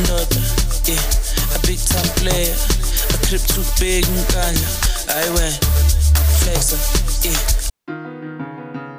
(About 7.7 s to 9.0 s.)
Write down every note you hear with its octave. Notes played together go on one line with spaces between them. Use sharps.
D#3 F4
B3
D#3
C#3
B3
C#3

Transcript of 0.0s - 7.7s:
daughter, yeah. A big time player. A crib too big and ganja. I went flexer, yeah.